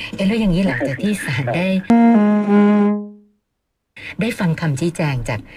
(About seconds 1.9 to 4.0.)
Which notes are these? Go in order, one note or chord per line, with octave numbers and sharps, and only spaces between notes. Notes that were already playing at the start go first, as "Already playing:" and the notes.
Already playing: A#3
G#3
G#3